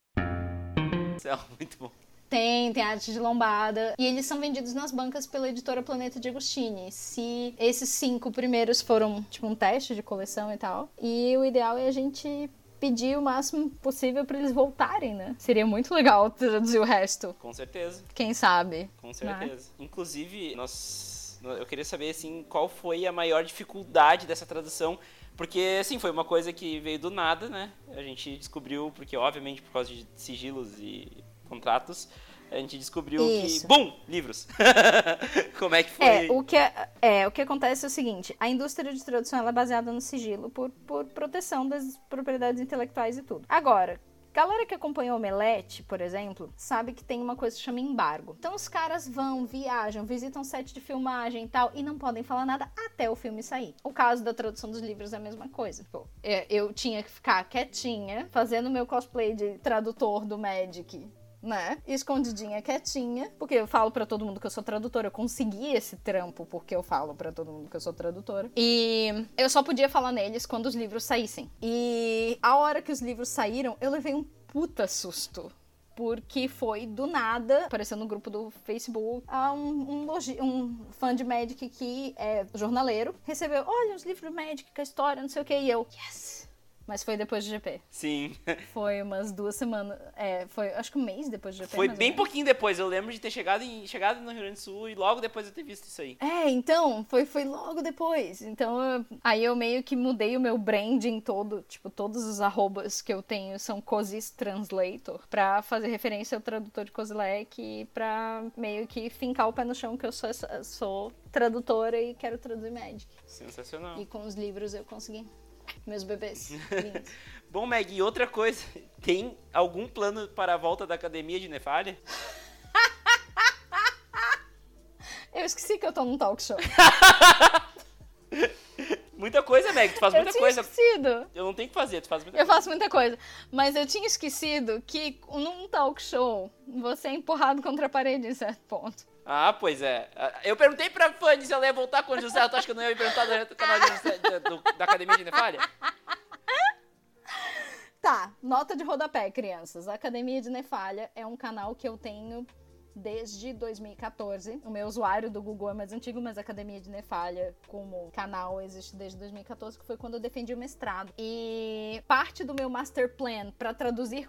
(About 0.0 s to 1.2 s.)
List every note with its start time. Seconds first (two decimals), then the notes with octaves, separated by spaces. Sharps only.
0.17 F2
0.77 D#3
0.92 F3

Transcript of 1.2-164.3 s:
do céu, muito bom. Tem, tem arte de lombada. E eles são vendidos nas bancas pela editora Planeta de Agostini. Se esses cinco primeiros foram, tipo, um teste de coleção e tal. E o ideal é a gente pedir o máximo possível para eles voltarem, né? Seria muito legal traduzir o resto. Com certeza. Quem sabe? Com certeza. Né? Inclusive, nós, eu queria saber, assim, qual foi a maior dificuldade dessa tradução porque, assim, foi uma coisa que veio do nada, né? A gente descobriu, porque obviamente por causa de sigilos e contratos, a gente descobriu Isso. que, bum, livros. Como é que foi? É o que, é, é, o que acontece é o seguinte, a indústria de tradução é baseada no sigilo por, por proteção das propriedades intelectuais e tudo. Agora, Galera que acompanha o Omelete, por exemplo, sabe que tem uma coisa que chama embargo. Então os caras vão, viajam, visitam set de filmagem e tal, e não podem falar nada até o filme sair. O caso da tradução dos livros é a mesma coisa. Pô, é, eu tinha que ficar quietinha, fazendo meu cosplay de tradutor do Magic né? Escondidinha, quietinha, porque eu falo para todo mundo que eu sou tradutora. Eu consegui esse trampo porque eu falo para todo mundo que eu sou tradutora. E eu só podia falar neles quando os livros saíssem. E a hora que os livros saíram, eu levei um puta susto porque foi do nada, apareceu no grupo do Facebook, um, um, um, fã de Magic que é jornaleiro, recebeu, olha, os livros do Magic, a história, não sei o que, e eu, yes! Mas foi depois do GP. Sim. Foi umas duas semanas. É, foi acho que um mês depois do GP. Foi bem pouquinho depois. Eu lembro de ter chegado, em, chegado no Rio Grande do Sul e logo depois eu ter visto isso aí. É, então, foi, foi logo depois. Então, eu, aí eu meio que mudei o meu branding todo. Tipo, todos os arrobas que eu tenho são Cosis Translator. Pra fazer referência ao tradutor de Kozilek e pra meio que fincar o pé no chão que eu sou, sou tradutora e quero traduzir Magic. Sensacional. E com os livros eu consegui. Meus bebês. Bom, Meg, e outra coisa, tem algum plano para a volta da academia de Nefalha? eu esqueci que eu tô num talk show. muita coisa, Meg, tu faz eu muita tinha coisa. esquecido. Eu não tenho que fazer, tu faz muita eu coisa. Eu faço muita coisa. Mas eu tinha esquecido que num talk show você é empurrado contra a parede em certo ponto. Ah, pois é. Eu perguntei pra Fanny se ela ia voltar com o José. Tu acha que eu não ia me perguntar do canal José, do, da Academia de Nefalha? Tá, nota de rodapé, crianças. A Academia de Nefalha é um canal que eu tenho desde 2014. O meu usuário do Google é mais antigo, mas a Academia de Nefalha como canal existe desde 2014, que foi quando eu defendi o mestrado. E parte do meu master plan para traduzir